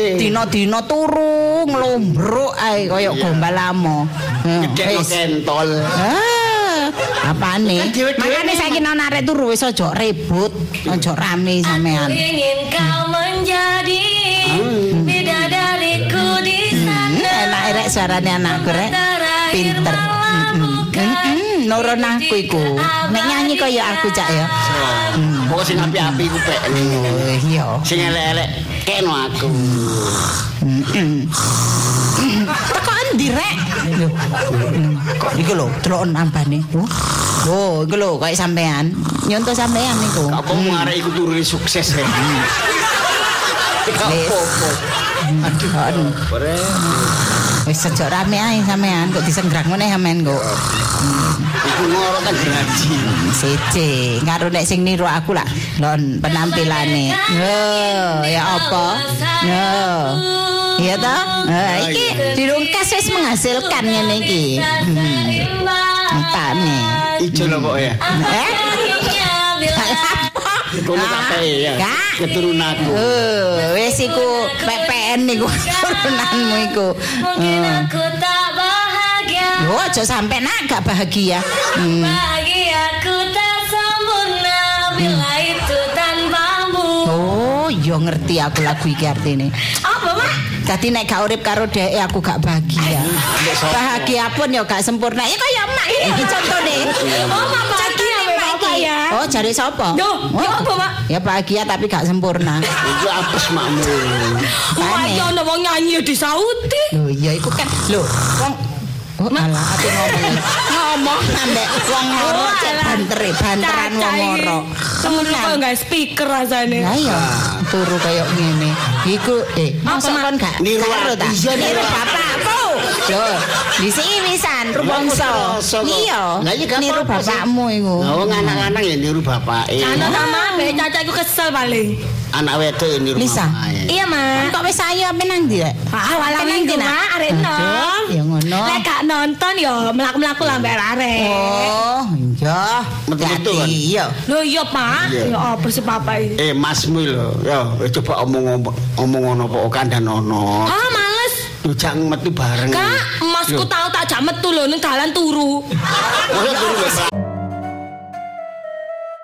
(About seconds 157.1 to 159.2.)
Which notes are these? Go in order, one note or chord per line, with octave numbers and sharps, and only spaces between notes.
G2 D3 F#3 D#5
E5
F5
F5
F#5
F5
E5
D#5
E5